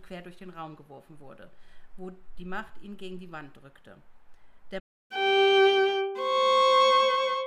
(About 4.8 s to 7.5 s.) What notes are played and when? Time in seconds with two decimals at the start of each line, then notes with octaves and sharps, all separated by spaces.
5.15 G4 G5
6.21 C5 C#6